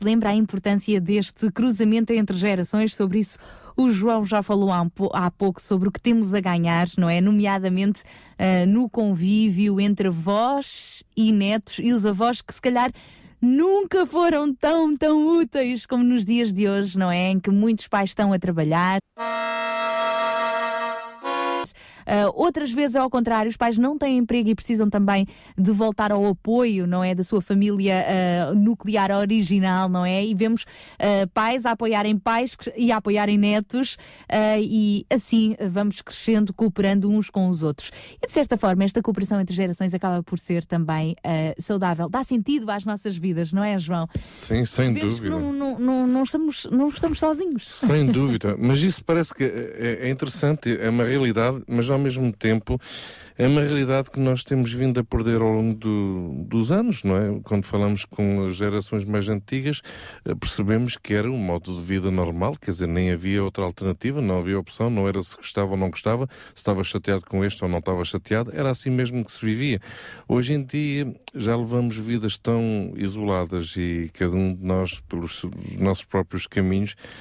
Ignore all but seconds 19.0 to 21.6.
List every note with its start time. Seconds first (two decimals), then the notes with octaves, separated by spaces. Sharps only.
19.19 A#3 E5
21.24 C#4 F4 B4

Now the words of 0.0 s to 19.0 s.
lembra a importância deste cruzamento entre gerações. Sobre isso, o João já falou há, po- há pouco sobre o que temos a ganhar, não é? Nomeadamente ah, no convívio entre avós e netos e os avós que se calhar nunca foram tão, tão úteis como nos dias de hoje, não é? Em que muitos pais estão a trabalhar.